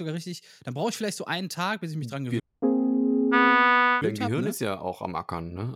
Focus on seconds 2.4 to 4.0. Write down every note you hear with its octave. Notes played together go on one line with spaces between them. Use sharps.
A#3 C4 G#4
B3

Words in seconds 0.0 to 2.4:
sogar richtig, dann brauche ich vielleicht so einen Tag, bis ich mich dran Wie, dein